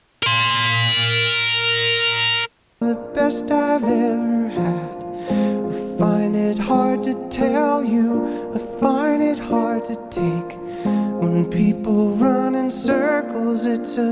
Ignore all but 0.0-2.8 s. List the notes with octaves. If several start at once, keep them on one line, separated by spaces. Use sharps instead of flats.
A#4 C6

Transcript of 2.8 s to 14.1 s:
the best I've ever had. I find it hard to tell you, I find it hard to take. When people run in circles, it's a